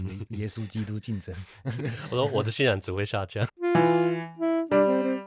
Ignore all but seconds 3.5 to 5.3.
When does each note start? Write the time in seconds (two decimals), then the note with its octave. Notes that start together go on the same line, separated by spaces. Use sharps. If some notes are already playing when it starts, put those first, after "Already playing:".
3.60 F4
3.75 E3
4.39 E4
4.71 G3 D4
4.87 C4
5.03 C4